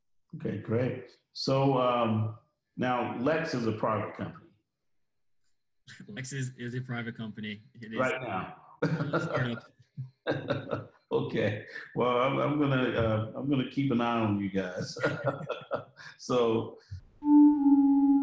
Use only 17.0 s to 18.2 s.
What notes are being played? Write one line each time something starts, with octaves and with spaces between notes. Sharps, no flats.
D4
C#4